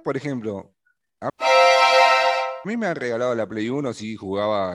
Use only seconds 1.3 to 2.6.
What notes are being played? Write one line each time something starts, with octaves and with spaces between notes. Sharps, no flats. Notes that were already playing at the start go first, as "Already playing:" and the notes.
C5 E5 F5 G5 A#5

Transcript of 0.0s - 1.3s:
por ejemplo, a